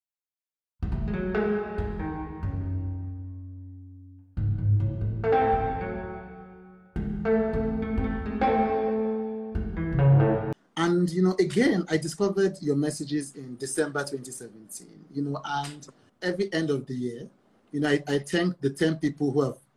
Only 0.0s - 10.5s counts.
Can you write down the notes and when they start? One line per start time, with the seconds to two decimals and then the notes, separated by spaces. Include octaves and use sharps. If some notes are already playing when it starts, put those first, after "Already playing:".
0.83 G#3
0.92 A3
1.07 G#3
1.13 F#3
1.34 G#3
1.78 G#3
1.99 D#3
2.43 F#2
4.37 G#2
4.58 G#2
4.80 A2
5.01 G#3
5.24 A3
5.32 C4
5.41 A3
5.52 A3
5.81 F#3
6.96 G#3
7.25 A3
7.53 C4
7.82 A3
7.97 C4
8.04 A3
8.25 G#3
8.41 C4
8.47 A3
9.55 G#3
9.76 E3
9.92 C3
9.98 C#3
10.11 G#2
10.19 A2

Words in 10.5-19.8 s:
and you know again i discovered your messages in december 2017 you know and every end of the year you know i, I thank the 10 people who have